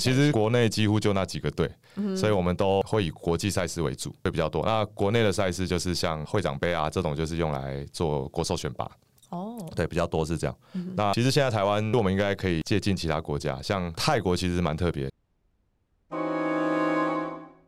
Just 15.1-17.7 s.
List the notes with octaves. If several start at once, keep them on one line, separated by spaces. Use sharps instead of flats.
E3 C4 C#4 D#4 F#4